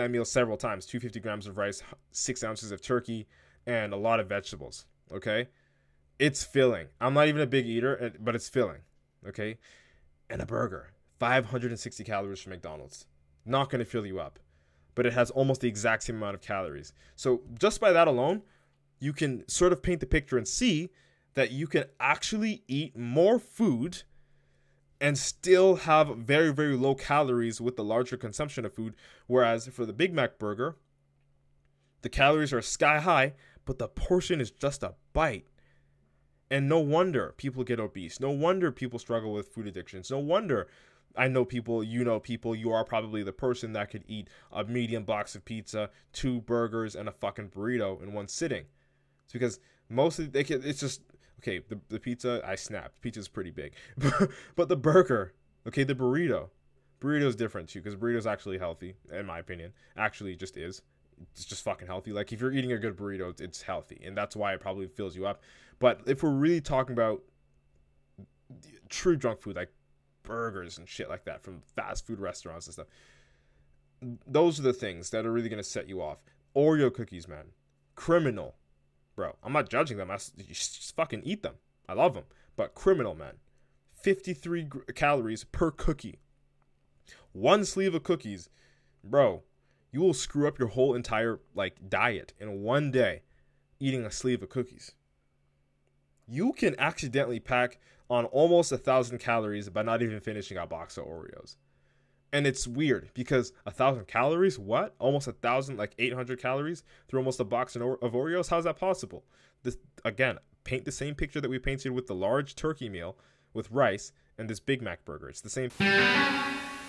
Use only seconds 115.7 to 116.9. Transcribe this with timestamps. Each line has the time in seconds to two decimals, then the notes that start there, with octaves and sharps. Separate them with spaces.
115.80 G3
115.98 B3
116.15 C#4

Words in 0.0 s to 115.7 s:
that meal several times 250 grams of rice, six ounces of turkey, and a lot of vegetables. Okay. It's filling. I'm not even a big eater, but it's filling. Okay. And a burger, 560 calories from McDonald's. Not going to fill you up, but it has almost the exact same amount of calories. So just by that alone, you can sort of paint the picture and see that you can actually eat more food and still have very, very low calories with the larger consumption of food. Whereas for the Big Mac burger, the calories are sky high, but the portion is just a bite. And no wonder people get obese. No wonder people struggle with food addictions. No wonder I know people, you know people, you are probably the person that could eat a medium box of pizza, two burgers, and a fucking burrito in one sitting. It's because mostly they can, it's just okay, the, the pizza, I snapped. Pizza's pretty big. but the burger, okay, the burrito. Burrito's different too, because burrito's actually healthy, in my opinion. Actually, just is. It's just fucking healthy. Like, if you're eating a good burrito, it's healthy. And that's why it probably fills you up. But if we're really talking about true junk food, like burgers and shit like that from fast food restaurants and stuff, those are the things that are really going to set you off. Oreo cookies, man. Criminal bro. I'm not judging them. I just fucking eat them. I love them. But criminal, man. 53 gr- calories per cookie. One sleeve of cookies, bro. You will screw up your whole entire like diet in one day eating a sleeve of cookies. You can accidentally pack on almost a thousand calories by not even finishing a box of Oreos and it's weird because a thousand calories? What? Almost a thousand like 800 calories through almost a box of oreos? How's that possible? This again paint the same picture that we painted with the large turkey meal with rice and this big mac burger. It's the same